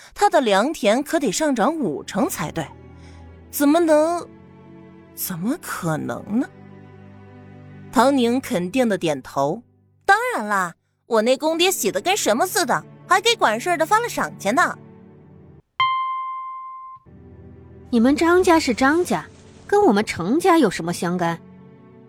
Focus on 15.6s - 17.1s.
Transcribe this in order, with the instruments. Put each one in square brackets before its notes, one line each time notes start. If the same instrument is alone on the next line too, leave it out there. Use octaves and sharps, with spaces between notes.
[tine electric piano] C6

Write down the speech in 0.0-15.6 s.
他的良田可得上涨五成才对。怎么能？怎么可能呢？唐宁肯定的点头。当然啦，我那公爹喜的跟什么似的，还给管事的发了赏钱呢。